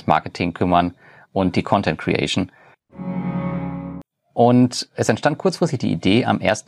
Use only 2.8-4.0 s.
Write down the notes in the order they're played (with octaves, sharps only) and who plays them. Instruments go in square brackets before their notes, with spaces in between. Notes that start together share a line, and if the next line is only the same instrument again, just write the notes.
[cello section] D#2 C#3 F3 F#3